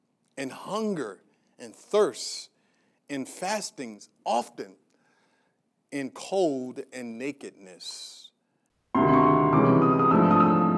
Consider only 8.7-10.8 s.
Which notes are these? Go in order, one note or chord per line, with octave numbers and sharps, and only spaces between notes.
D2 C3 D#3 C6
C#6
C2 C3 E3 G#3 C#4 D6
D#6
D#6
G#2 F3 A3 D4 E6
D#6
E6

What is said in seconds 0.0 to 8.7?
in hunger and thirst, in fastings, often in cold and nakedness.